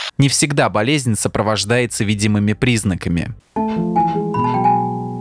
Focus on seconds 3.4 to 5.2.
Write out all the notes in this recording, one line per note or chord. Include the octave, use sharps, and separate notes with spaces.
A3 A5
F3
E3 G#5
G#3
B2 B5
A5
F#3 G5
G#5